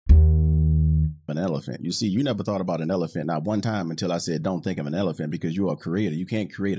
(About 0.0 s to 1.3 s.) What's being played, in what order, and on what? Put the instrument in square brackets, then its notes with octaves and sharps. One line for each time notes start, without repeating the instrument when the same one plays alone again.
[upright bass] D#2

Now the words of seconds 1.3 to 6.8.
an elephant. You see, you never thought about an elephant, not one time until I said, don't think of an elephant because you are a creator. You can't create